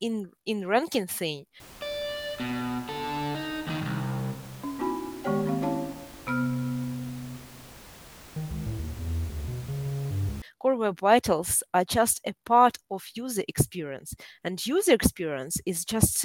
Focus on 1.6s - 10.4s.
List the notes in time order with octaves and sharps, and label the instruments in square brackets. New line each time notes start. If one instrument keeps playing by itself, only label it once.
[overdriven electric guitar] D5
B2
D3 A4
D#4
D#2 D#3
C2 G2
[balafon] C#4
B3 D#4 E4 F#4 G#5 B5
D#3 G#3 B3 G4 C#5 G5
A#3 C4 F5
C#4 E4 C#5 F5 A5
[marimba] C3 B3 F6
[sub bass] D#3
C#2
A2
D#2
E2
D2
B2
C#3
G2
C#2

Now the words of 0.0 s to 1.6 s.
in in ranking thing